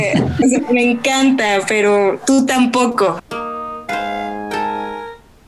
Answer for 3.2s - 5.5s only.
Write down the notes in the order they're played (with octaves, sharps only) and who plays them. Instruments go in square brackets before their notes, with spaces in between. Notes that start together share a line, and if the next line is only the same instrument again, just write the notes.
[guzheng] A#3 [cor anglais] D#4
[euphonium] G#2 [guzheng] B4 C5 [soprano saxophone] F5 [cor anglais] G#5
[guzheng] A4 G5 [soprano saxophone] A#4